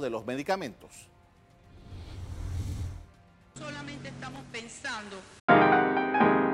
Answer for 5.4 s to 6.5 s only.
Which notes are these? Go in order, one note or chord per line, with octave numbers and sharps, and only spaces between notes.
F2 C3 D#3 G#3 F5
G5
F#5
G5
G#5
F2 C3 D#3 G#3 G5